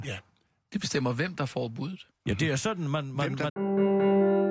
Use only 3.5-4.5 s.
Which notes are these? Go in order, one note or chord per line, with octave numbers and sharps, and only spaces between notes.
G3
G3
G3
F4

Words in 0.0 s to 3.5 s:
Ja. Det bestemmer, hvem der får budet. Ja, det er sådan, man, man, Hvem man vinder?